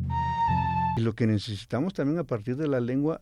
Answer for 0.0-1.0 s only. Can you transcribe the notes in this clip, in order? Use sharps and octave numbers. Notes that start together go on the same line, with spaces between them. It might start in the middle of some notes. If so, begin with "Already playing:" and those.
Already playing: E2 C3 F3 A3
A#5
F2 C3 F3 A5